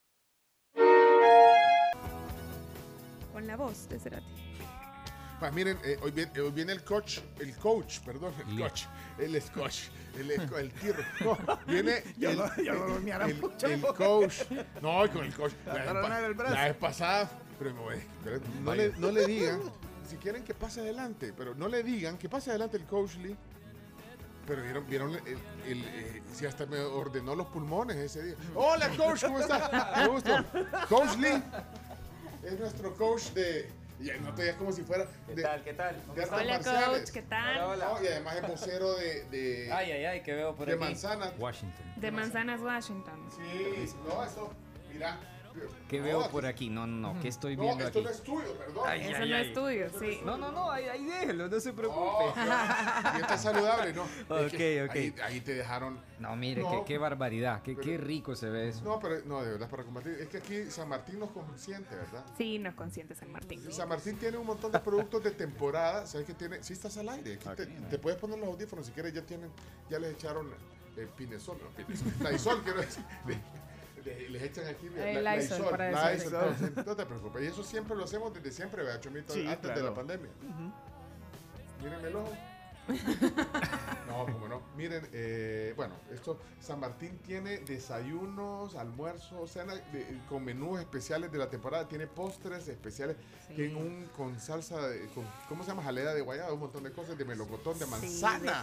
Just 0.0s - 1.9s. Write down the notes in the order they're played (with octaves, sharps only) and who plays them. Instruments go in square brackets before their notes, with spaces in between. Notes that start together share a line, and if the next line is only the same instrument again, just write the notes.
[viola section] D4 D#4 F#4 [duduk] A#4
[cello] F5 [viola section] G#5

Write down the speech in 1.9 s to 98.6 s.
Con la voz de Cerati. Pues miren, eh, hoy, viene, hoy viene el coach, el coach, perdón, el coach, el coach, el, el, el tirro. No, viene Yo el, no- yo no el- el- mucho. el coach. No, con el coach. La, vez la pasada, pero, no, Vaya. le, no le digan, si quieren que pase adelante, pero no le digan que pase adelante el coach Lee. Pero vieron, vieron el, el, eh, si hasta me ordenó los pulmones ese día. Hola coach, ¿cómo está? Me gusto. Coach Lee es nuestro coach de. Y no te digas como si fuera. ¿Qué de- tal? ¿Qué tal? ¿Cómo de artes Hola, marciales. coach, ¿qué tal? Hola, hola. No, y además es vocero de, de, Ay, ay, ay, que veo por de aquí. manzana. Washington. De Manzanas, Washington. Sí, no, eso. Mira, ¿Qué veo por aquí? No, no, no. ¿Qué estoy No, viendo esto aquí? no es tuyo, perdón. Ay, Eso ay, no ay. es tuyo, sí. No, no, no, ahí, ahí déjelo, no se preocupe. Y está saludable, ¿no? Es que Ok, ok. Ahí, ahí te dejaron. No, mire, No. Qué, qué barbaridad, qué, Pero- qué rico se ve eso. No, pero no, de verdad, para combatir. Es que aquí San Martín nos consiente, ¿verdad? Sí, no es consciente San Martín. San Martín tiene un montón de productos de temporada. ¿Sabes que tiene? Sí, estás al aire. Aquí te, te puedes poner los audífonos si quieres. Ya tienen, ya les echaron eh, Pinesol, no, Pinesol. Lysol, quiero decir. Le- le- les echan aquí Eh, la- Lysol Lysol, para Lysol, no, no te preocupes. Y eso siempre lo hacemos desde siempre, ¿verdad, Chomito? Sí, Antes de la pandemia. Mírenme el ojo. No, como no. Miren, eh, bueno, esto, San Martín tiene desayunos, almuerzos, cena de- con menús especiales de la temporada, tiene postres especiales, Sí. tiene un con salsa, de- con, ¿cómo se llama? Jalea de guayaba, un montón de cosas, de melocotón, de Sí, manzana.